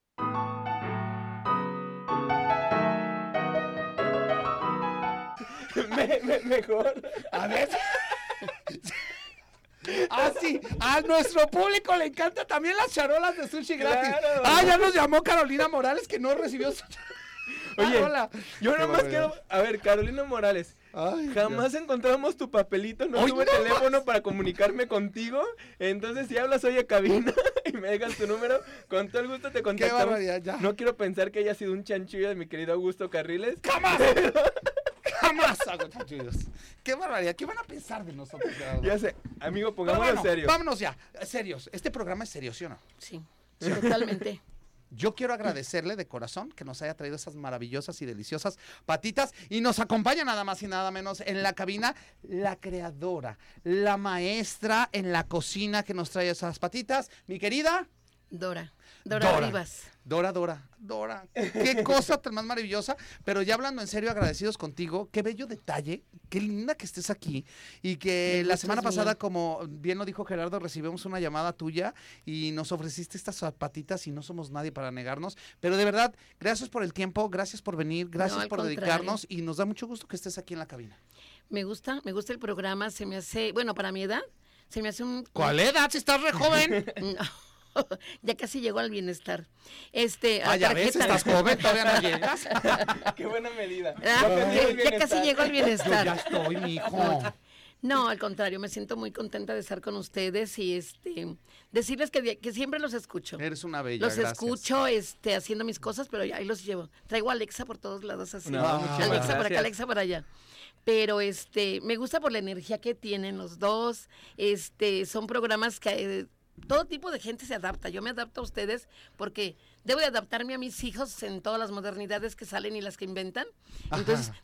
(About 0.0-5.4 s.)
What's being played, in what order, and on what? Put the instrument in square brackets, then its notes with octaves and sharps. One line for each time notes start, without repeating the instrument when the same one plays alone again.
[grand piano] A2 E3 B3 B5 D#6
A5 C#6
F#5 A5
A2 F#3 A3
C#3 F#3 B3 B5 D#6
C#3 E3 B3 A5 C#6
F#5 A5
A5
E5 G#5
A5
D#3 F#3 A3 E5 G#5
D#3 F#3 B3 D#5 F#5
D#5
D#5
C#3 G#3 B3 C#5 E5
C#5 E5
D#5 F#5
D#6
C#6 E6
D#3 F#3 B3 B5 D#6
G#5 B5
F#5 A5